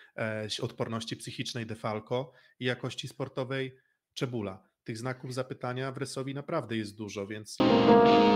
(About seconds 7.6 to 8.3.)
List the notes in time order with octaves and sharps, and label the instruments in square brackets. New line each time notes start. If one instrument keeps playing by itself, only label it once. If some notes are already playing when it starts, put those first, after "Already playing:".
Already playing: [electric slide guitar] G#3 C#4 F#4 [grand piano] C4 D#4
[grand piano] A#3
A#3
[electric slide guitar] G#3 D#4 G#4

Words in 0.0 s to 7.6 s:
e, odporności psychicznej Defalco i jakości sportowej Czebula. Tych znaków zapytania w Resowi naprawdę jest dużo, więc